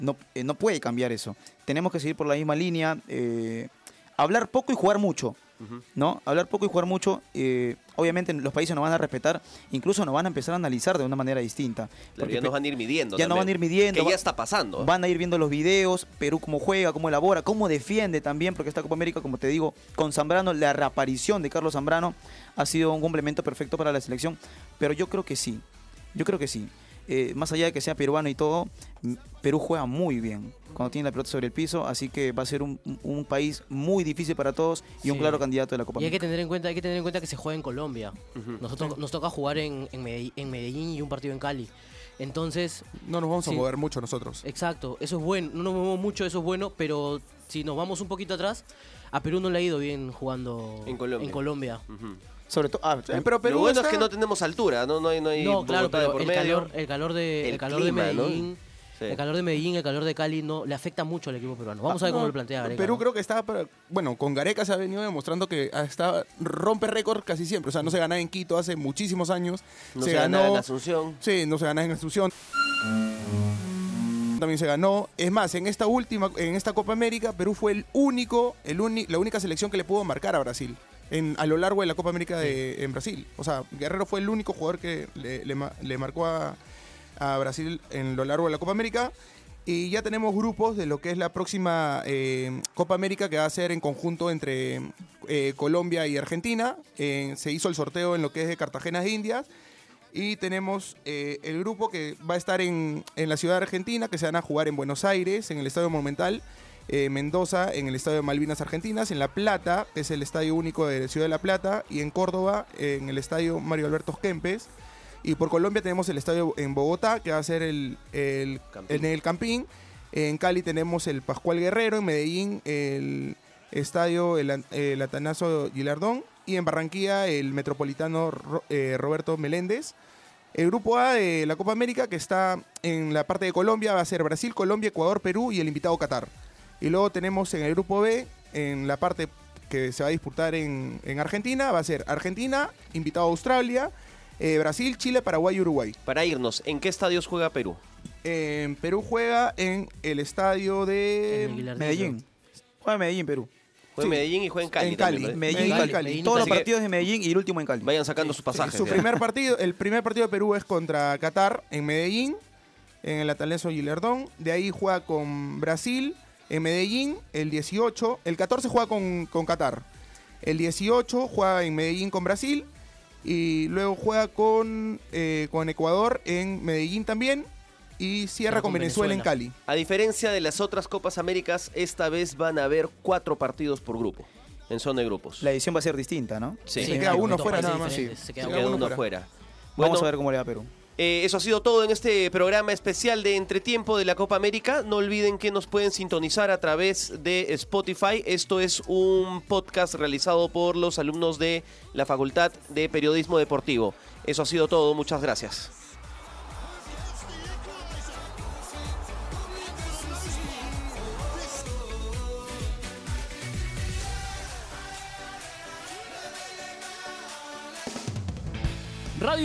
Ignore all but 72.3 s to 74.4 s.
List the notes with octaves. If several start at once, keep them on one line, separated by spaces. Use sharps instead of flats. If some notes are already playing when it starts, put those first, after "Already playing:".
F6
A2
G#2
F#3
A#2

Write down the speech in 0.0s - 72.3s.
no, eh, no puede cambiar eso. Tenemos que seguir por la misma línea, eh, hablar poco y jugar mucho, ¿no? Hablar poco y jugar mucho. eh, obviamente los países nos van a respetar, incluso nos van a empezar a analizar de una manera distinta. Claro, Porque ya nos van a ir midiendo. ya nos van a también. ir midiendo. Que ya está pasando. Van a ir viendo los videos, Perú cómo juega, cómo elabora, cómo defiende también, porque esta Copa América, como te digo, con Zambrano, la reaparición de Carlos Zambrano ha sido un complemento perfecto para la selección. Pero yo creo que sí, yo creo que sí. Eh, más allá de que sea peruano y todo, Perú juega muy bien cuando tiene la pelota sobre el piso, así que va a ser un, país muy difícil para todos y un claro candidato de la Copa Y hay que tener en cuenta, hay que tener en cuenta que se juega en Colombia. Nosotros nos toca jugar en, en Medellín, en Medellín y un partido en Cali. Entonces, No nos vamos a mover mucho nosotros. exacto, eso es bueno. No nos movemos mucho, eso es bueno, pero si nos vamos un poquito atrás, a Perú no le ha ido bien jugando En Colombia. En Colombia. Ujú. Sobre todo, ah, Sí, pero Perú lo bueno está- es que no tenemos altura, no, no hay, no hay No, claro, pero por el medio. calor, el calor de, El el calor clima, de ¿no? Sí. el calor de Medellín, el calor de Cali no le afecta mucho al equipo peruano. Vamos a ver No, cómo lo plantea Gareca, Perú ¿no? creo que está, para- bueno, con Gareca se ha venido demostrando que está, rompe récord casi siempre. O sea, no se gana en Quito hace muchísimos años. No se gana en Asunción. Sí, no se gana en Asunción,